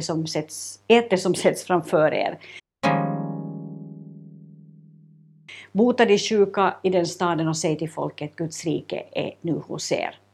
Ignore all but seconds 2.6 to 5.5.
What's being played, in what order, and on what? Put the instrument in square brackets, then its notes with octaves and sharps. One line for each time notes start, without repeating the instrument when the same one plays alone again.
[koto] D#3 F3 G3 G#3 A#3 C#4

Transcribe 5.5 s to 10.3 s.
Bota de sjuka i den staden och säg till folket Guds rike är nu hos er.